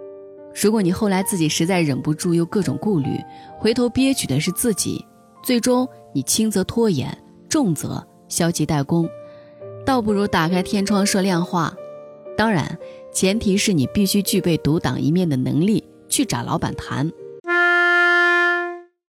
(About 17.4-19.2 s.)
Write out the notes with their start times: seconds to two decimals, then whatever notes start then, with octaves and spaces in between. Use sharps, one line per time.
17.47 F4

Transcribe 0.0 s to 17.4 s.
如果你后来自己实在忍不住，又各种顾虑，回头憋屈的是自己，最终你轻则拖延，重则消极怠工，倒不如打开天窗说亮话。当然，前提是你必须具备独当一面的能力，去找老板谈，